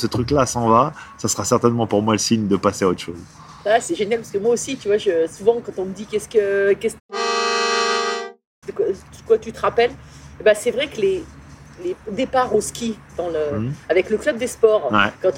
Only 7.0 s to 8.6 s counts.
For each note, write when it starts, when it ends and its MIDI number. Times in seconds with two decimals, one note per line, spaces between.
7.12 8.27 56
7.12 8.27 58
7.12 8.27 67